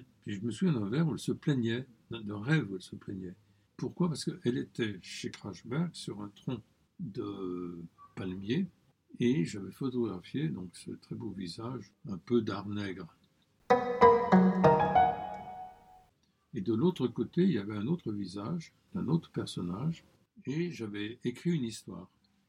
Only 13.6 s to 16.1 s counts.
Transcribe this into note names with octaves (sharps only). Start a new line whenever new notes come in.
B3
A#3 B5
F#3
D#3 A#5
G#5
F#5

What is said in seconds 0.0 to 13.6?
je me souviens d'un vers où elle se plaignait, d'un rêve où elle se plaignait. Pourquoi? Parce qu'elle était chez Krachberg sur un tronc de palmier et j'avais photographié donc ce très beau visage, un peu d'art nègre.